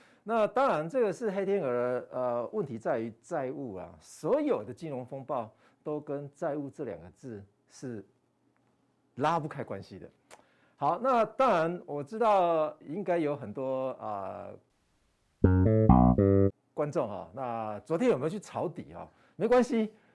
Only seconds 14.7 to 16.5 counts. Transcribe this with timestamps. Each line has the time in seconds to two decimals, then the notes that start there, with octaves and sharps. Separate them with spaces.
15.44 F#2
15.66 A2
15.89 B1
16.18 G2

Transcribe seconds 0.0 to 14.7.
那当然，这个是黑天鹅呃，问题在于债务啊，所有的金融风暴都跟债务这两个字是拉不开关系的。好，那当然我知道应该有很多啊、